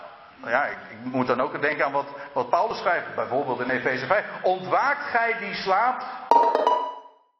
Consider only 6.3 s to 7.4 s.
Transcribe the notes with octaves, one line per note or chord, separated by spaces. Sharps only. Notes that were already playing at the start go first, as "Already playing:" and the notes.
A#5
E5
D#5
B5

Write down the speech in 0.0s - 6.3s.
nou ja, ik, ik, moet dan ook denken aan wat, Paulus schrijft, bijvoorbeeld in Efeze 5. Ontwaakt gij die slaapt